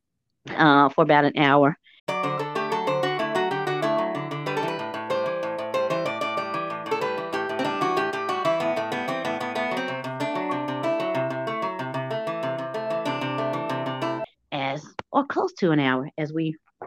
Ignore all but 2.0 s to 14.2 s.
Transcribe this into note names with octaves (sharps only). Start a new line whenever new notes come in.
F#3 D5
D3 C5
D3 A4
A3 G4
F#3 A4
D3 C5
D3 F#4
A3 E4
F#3 F#4
D3 G4
D3 F#4
A3 E4
F#3
D3
D3
G3 B4
A4
E3
B4
A2
A2
G3 C5
E3
A2
A2
G3 C5
E3 C5
A2 D5
A2 D5
G3 D5
E3
A2
A2
A4
G3 B4
E3
A2 G4
A2
C4
G3 D4
E3 F#4
A2 G4
A2 G4
G3 F#4
E3 E4
A2 B3
A2 A3
G3 B3
E3 C4
A2 B3
A2 B3
A3 B3
F#3
C4
C3
C3
A3 D4
F#3
C3
C3
A3 E4
F#3
C3
C3
A3
F#3
C3
C3
A3
E3
C3
C3
A3
E3
C3 D4
C3
A3
E3
C3
C3
A3 E4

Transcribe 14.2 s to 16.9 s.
as or close to an hour as we